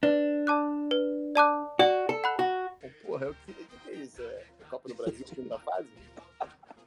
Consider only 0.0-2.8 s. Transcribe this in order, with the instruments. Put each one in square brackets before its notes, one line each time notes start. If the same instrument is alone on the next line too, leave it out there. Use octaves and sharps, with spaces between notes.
[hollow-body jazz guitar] D4 [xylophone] B4
[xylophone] D5 A5 D6 F#6
B4
D5 A5 D6 F#6
[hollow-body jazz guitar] F#4 [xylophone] D5
[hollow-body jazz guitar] A4
[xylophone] F#5 B5 F#6
[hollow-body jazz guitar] F#4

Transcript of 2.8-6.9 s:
Porra, eu que, que é isso? É Copa do Brasil, quinta fase?